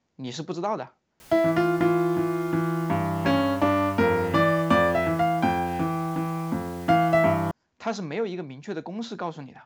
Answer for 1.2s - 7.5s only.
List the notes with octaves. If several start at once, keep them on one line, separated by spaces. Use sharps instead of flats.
E4
E3
F4
E3 F4
E3
E3
G2
G2 C#4
G2 D4
F2 A#4
E3 D5
F2 D5
E5
E3
F5
F2 G5
E3
E3
F2
E3 F5
E5
G2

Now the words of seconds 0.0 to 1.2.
你是不知道的，